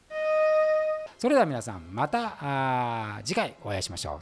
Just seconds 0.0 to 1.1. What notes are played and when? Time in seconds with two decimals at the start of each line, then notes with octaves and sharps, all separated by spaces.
0.11 D#5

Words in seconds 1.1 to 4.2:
それでは皆さん、また次回お会いしましょう。